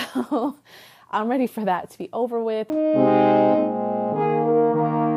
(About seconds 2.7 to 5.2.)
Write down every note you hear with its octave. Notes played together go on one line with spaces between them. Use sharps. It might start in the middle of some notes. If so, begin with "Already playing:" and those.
Already playing: D#4
C3 G#3 C4
A#2 G#3 C4
D#3 A#3 G#4
A#4
D#3 A#3 A#4